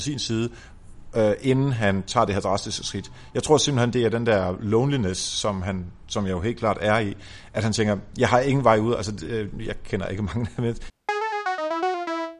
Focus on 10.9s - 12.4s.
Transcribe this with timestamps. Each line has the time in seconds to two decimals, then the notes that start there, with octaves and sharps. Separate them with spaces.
11.09 G#4
11.21 A4
11.32 G#4
11.46 F#4
11.58 D#4
11.70 E4
11.82 F#4
11.94 F4
12.07 E4